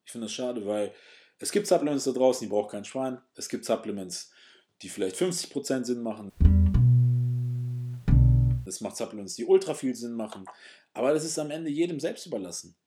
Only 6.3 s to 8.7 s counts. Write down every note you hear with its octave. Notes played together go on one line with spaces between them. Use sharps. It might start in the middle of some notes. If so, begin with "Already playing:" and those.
E2 G3
B2
B1 D3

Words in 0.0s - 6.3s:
Ich finde das schade, weil es gibt Supplements da draußen, die braucht kein Schwein. Es gibt Supplements, die vielleicht 50% Sinn machen.